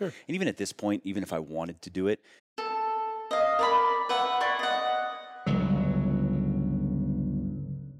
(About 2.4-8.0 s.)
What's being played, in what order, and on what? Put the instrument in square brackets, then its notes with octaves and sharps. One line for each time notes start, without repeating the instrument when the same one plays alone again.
[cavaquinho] A4
D#5 F5
A#4 D5 B5
B4 E5 F#5
E4 D5 C6 C#6
D#5 F#5
[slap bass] G1 C#2 F#3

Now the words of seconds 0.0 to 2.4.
Sure. And even at this point, even if I wanted to do it,